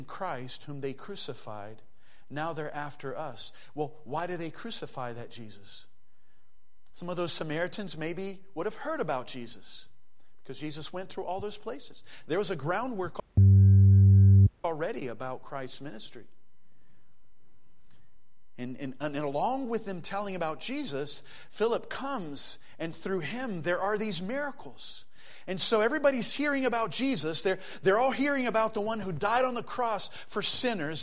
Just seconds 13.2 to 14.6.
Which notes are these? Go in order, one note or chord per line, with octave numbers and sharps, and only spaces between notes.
G2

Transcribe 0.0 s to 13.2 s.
Christ, whom they crucified. Now they're after us. Well, why did they crucify that Jesus? Some of those Samaritans maybe would have heard about Jesus because Jesus went through all those places. There was a groundwork